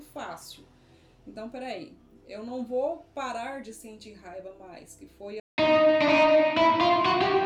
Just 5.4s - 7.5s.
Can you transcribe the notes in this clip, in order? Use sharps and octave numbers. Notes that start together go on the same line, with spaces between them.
D#4
D4
D#4
E4
F4
F#4
G4